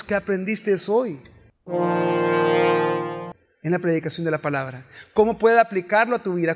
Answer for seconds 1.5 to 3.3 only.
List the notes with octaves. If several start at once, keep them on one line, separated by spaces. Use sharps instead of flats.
A#2 D#3 F3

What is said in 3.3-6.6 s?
En la predicación de la palabra. ¿Cómo puede aplicarlo a tu vida?